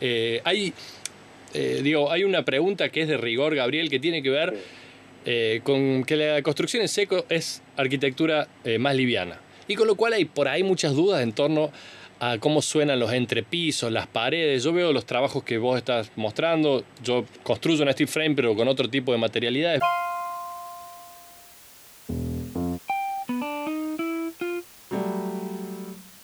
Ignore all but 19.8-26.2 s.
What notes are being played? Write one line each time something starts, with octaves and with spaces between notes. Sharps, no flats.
F5 C6 D#7
E1
F2
G5
B3
D4
D#4
E4
F4
F#3 G3 A3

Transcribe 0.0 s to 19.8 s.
hay, digo, hay una pregunta que es de rigor, Gabriel, que tiene que ver eh, con que la construcción en seco es arquitectura eh, más liviana. Y con lo cual hay por ahí muchas dudas en torno a cómo suenan los entrepisos, las paredes. Yo veo los trabajos que vos estás mostrando. Yo construyo un steel frame, pero con otro tipo de materialidades.